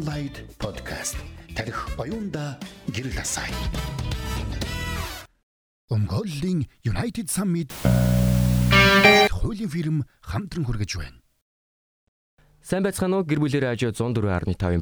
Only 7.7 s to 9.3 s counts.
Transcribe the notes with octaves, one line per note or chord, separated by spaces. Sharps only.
B1
G3
G#3 G5